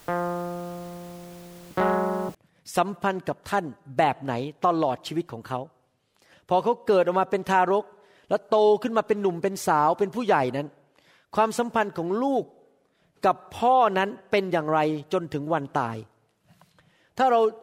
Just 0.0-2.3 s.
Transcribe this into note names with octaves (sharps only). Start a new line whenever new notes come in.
F3
F#3 G#3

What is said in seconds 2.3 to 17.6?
สัมพันธ์กับท่านแบบไหนตลอดชีวิตของเขาพอเขาเกิดออกมาเป็นทารกแล้วโตขึ้นมาเป็นหนุ่มเป็นสาวเป็นผู้ใหญ่นั้นความสัมพันธ์ของลูกกับพ่อนั้นเป็นอย่างไรจนถึงวันตายถ้าเรา